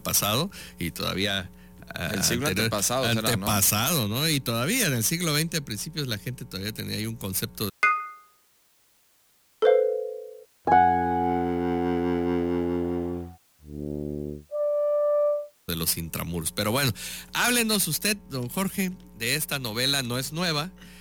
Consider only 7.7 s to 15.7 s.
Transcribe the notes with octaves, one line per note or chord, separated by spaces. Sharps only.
D#6 F#6 C7 D#7
A4 B4 C5 F5
F2 F#5 G#5
D2
D5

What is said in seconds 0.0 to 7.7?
pasado y todavía ah, el siglo antepasado, antepasado ¿no? Y todavía en el siglo XX a principios la gente todavía tenía ahí un concepto